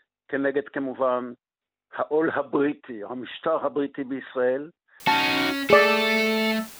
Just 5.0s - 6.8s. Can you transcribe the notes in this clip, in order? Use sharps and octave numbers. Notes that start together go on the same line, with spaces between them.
C#4 D#4 F#4 A5
A3 G#4 A4 D5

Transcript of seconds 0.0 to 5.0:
כנגד כמובן העול הבריטי, המשטר הבריטי בישראל,